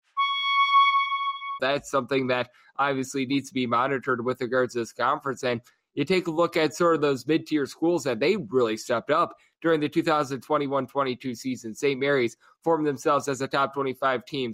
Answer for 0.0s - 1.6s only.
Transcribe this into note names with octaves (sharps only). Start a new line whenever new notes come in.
C#6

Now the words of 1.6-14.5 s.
That's something that obviously needs to be monitored with regards to this conference. And you take a look at sort of those mid tier schools that they really stepped up during the 2021 22 season. St. Mary's formed themselves as a top 25 team.